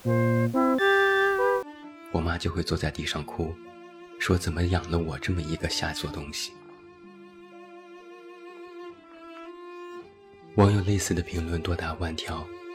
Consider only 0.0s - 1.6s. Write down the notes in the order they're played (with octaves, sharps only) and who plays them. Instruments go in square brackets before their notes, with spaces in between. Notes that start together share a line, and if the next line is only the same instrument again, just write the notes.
[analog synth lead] A#2 [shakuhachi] C5
[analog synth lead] C4 [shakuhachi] E4
[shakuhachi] G4 [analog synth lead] A6
[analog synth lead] B4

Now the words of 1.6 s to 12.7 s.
我妈就会坐在地上哭，说怎么养了我这么一个下作东西。网友类似的评论多达万条，